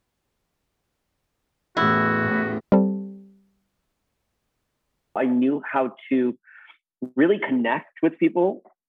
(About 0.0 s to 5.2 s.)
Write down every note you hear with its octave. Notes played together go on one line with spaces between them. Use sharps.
A1 E2 E4 F#4
A2
G3 C4 A4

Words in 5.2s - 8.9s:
I knew how to really connect with people.